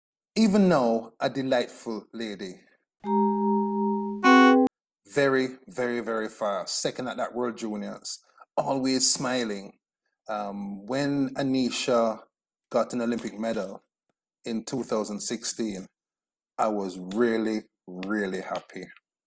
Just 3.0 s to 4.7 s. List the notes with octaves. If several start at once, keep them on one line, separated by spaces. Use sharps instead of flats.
G#3 G4 A#5
C4 F#4 G#4 B4 G5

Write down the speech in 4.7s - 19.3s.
Very, very, very fast. Second at that World Juniors. Always smiling. Um, when Anneisha got an Olympic medal in 2016, I was really, really happy